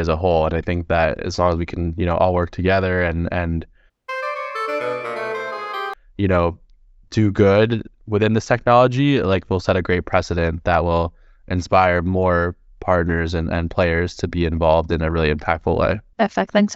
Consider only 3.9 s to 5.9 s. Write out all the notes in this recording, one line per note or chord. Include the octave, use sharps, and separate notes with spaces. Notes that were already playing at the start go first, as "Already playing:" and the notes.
C5
D5
C#5
A4
D4
B2
A#2
A3
C5
G#4
G4